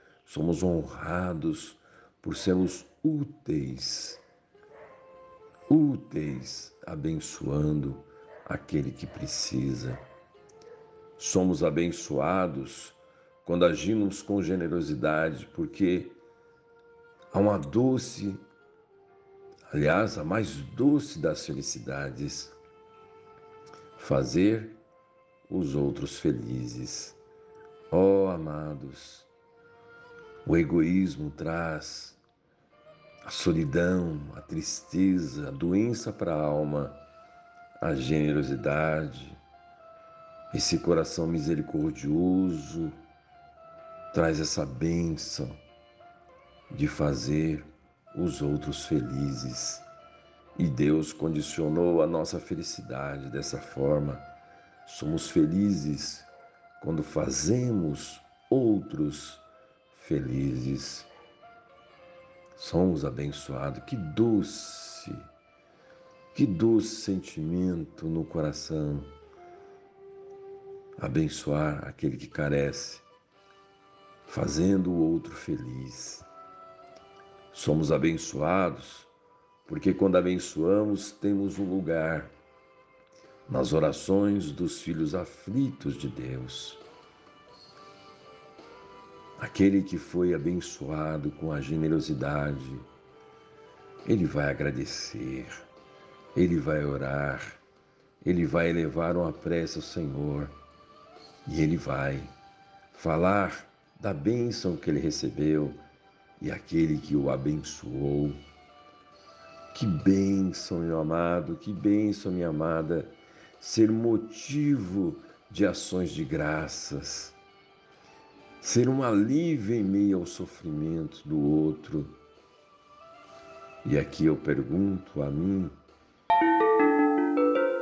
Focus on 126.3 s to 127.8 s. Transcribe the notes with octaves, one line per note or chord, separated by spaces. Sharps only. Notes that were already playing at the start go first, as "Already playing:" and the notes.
Already playing: F5 A5
E4
A4
D4
D4
F4
A4 B4
F4 C5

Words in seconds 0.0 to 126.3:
Somos honrados por sermos úteis, úteis, abençoando aquele que precisa. Somos abençoados quando agimos com generosidade, porque Há uma doce, aliás, a mais doce das felicidades, fazer os outros felizes. Ó oh, amados, o egoísmo traz a solidão, a tristeza, a doença para a alma, a generosidade, esse coração misericordioso traz essa bênção de fazer os outros felizes. E Deus condicionou a nossa felicidade dessa forma. Somos felizes quando fazemos outros felizes. Somos abençoados. Que doce, que doce sentimento no coração. Abençoar aquele que carece, fazendo o outro feliz. Somos abençoados porque, quando abençoamos, temos um lugar nas orações dos filhos aflitos de Deus. Aquele que foi abençoado com a generosidade, ele vai agradecer, ele vai orar, ele vai elevar uma prece ao Senhor e ele vai falar da bênção que ele recebeu e aquele que o abençoou. Que bênção, meu amado, que bênção, minha amada, ser motivo de ações de graças, ser um alívio em meio ao sofrimento do outro. E aqui eu pergunto a mim